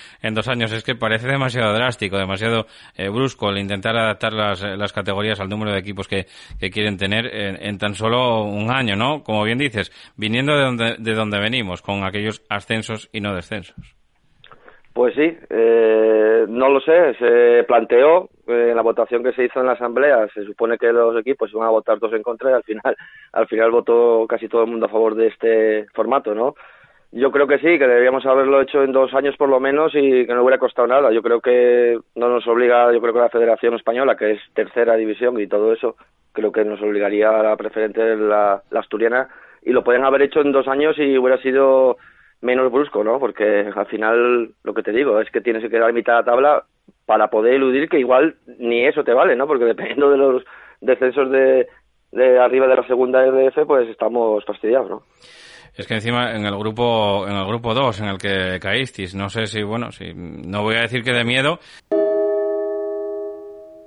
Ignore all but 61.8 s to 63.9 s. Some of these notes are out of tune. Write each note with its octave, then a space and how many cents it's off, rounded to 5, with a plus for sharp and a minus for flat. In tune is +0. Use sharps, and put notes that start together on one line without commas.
E4 -5 G#4 -35 D#5 +35